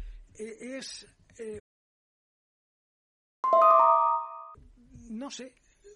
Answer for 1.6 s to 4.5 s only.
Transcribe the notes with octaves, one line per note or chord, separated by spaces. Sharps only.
C6
E5
D#6
D6
A#5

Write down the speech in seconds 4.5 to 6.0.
no sé,